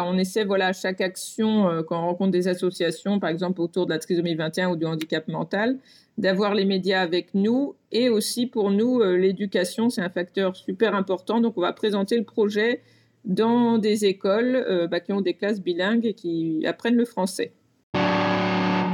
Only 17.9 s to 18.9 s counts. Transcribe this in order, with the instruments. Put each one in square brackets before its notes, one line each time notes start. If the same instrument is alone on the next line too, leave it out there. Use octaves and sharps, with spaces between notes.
[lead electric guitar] F#3 D4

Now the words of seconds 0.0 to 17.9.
on essaie voilà à chaque action euh, quand on rencontre des associations, par exemple autour de la trisomie 21 ou du handicap mental, d'avoir les médias avec nous et aussi pour nous euh, l'éducation c'est un facteur super important. Donc on va présenter le projet dans des écoles bah, qui ont des classes bilingues et qui apprennent le français.